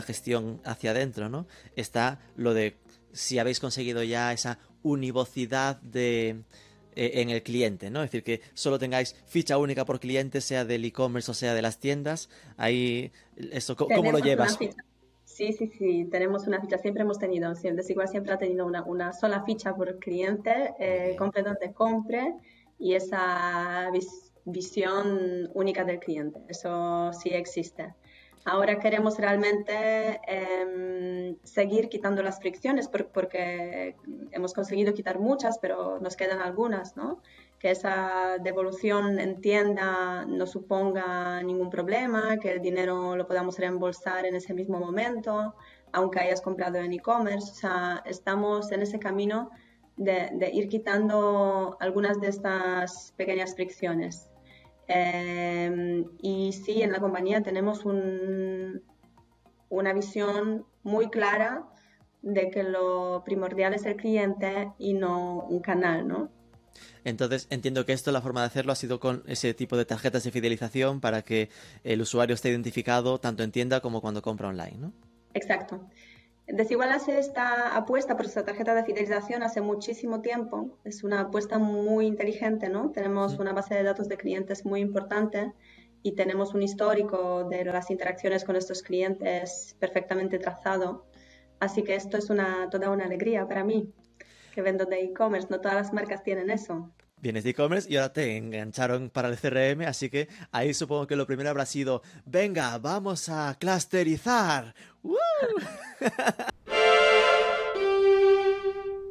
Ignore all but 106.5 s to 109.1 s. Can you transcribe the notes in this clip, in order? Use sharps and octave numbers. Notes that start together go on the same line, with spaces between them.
A4 C5 D5 E5 F5
G4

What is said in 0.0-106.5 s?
gestión hacia adentro, ¿no? Está lo de si habéis conseguido ya esa univocidad de, eh, en el cliente, ¿no? Es decir, que solo tengáis ficha única por cliente, sea del e-commerce o sea de las tiendas. Ahí, eso, ¿cómo lo llevas? Sí, sí, sí, tenemos una ficha, siempre hemos tenido, Desigual siempre ha tenido una, una sola ficha por cliente, eh, compre donde compre y esa visión única del cliente, eso sí existe. Ahora queremos realmente em, seguir quitando las fricciones porque hemos conseguido quitar muchas, pero nos quedan algunas, ¿no? Que esa devolución en tienda no suponga ningún problema, que el dinero lo podamos reembolsar en ese mismo momento, aunque hayas comprado en e-commerce. O sea, estamos en ese camino de, ir quitando algunas de estas pequeñas fricciones. Em, y sí, en la compañía tenemos un, una visión muy clara de que lo primordial es el cliente y no un canal, ¿no? Entonces entiendo que esto, la forma de hacerlo ha sido con ese tipo de tarjetas de fidelización para que el usuario esté identificado tanto en tienda como cuando compra online, ¿no? Exacto. Desigual hace esta apuesta por esta tarjeta de fidelización hace muchísimo tiempo. Es una apuesta muy inteligente, ¿no? Tenemos una base de datos de clientes muy importante y tenemos un histórico de las interacciones con estos clientes perfectamente trazado. Así que esto es una, toda una alegría para mí, que vendo de e-commerce. No todas las marcas tienen eso. Vienes de e-commerce y ahora te engancharon para el CRM, así que ahí supongo que lo primero habrá sido, venga, vamos a clusterizar.